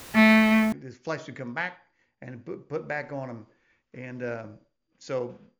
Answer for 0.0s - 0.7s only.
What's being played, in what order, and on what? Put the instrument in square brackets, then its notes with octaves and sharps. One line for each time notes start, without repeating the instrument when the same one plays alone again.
[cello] A3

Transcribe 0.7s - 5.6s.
His flesh would come back and put, put back on them, and um, so